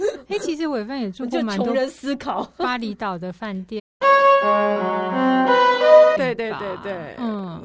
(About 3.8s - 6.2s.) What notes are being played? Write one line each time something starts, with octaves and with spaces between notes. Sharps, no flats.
C#5
G#3
F#3
C4
B4
D#5